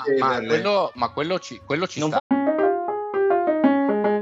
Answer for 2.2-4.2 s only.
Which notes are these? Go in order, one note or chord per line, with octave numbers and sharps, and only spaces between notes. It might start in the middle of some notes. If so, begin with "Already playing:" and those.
C#4
D#4
G4
F4
G#4
G4
F4
D#4
C#4
G#3
G#3